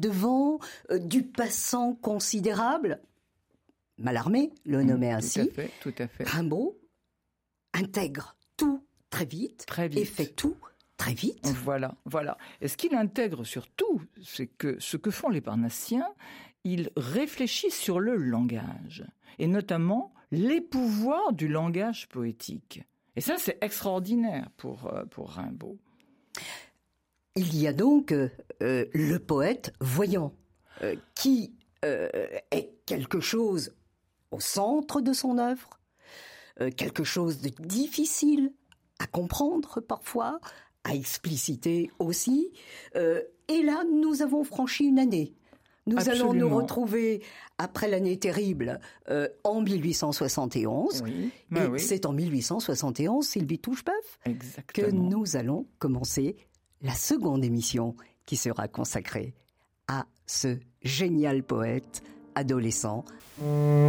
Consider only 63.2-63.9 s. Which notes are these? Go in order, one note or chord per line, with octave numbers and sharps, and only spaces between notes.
D3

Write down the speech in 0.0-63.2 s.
de vent, euh, du passant considérable. Malarmé le mmh, nommait ainsi. Tout à fait, tout à fait. Rimbaud intègre tout très vite, très vite. et fait tout Très vite. Voilà, voilà. Et ce qu'il intègre surtout, c'est que ce que font les Parnassiens, ils réfléchissent sur le langage, et notamment les pouvoirs du langage poétique. Et ça, c'est extraordinaire pour, euh, pour Rimbaud. Il y a donc euh, euh, le poète voyant, qui est quelque chose au centre de son œuvre, quelque chose de difficile à comprendre parfois, à expliciter aussi. Euh, et là, nous avons franchi une année. Nous allons nous retrouver après l'année terrible euh, en 1871. Oui, bah et c'est en 1871, Sylvie Touchepeuf, que nous allons commencer la seconde émission qui sera consacrée à ce génial poète adolescent